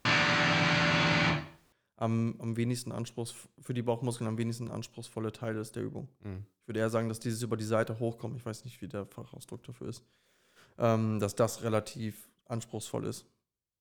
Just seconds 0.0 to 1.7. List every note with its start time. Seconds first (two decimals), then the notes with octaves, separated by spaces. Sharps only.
0.06 E2 D3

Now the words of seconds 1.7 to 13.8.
am, am wenigsten Anspruchs für die Bauchmuskeln am wenigsten anspruchsvolle Teil ist der Übung. Mhm. Ich würde eher sagen, dass dieses über die Seite hochkommt. Ich weiß nicht, wie der Fachausdruck dafür ist. Ähm, dass das relativ anspruchsvoll ist.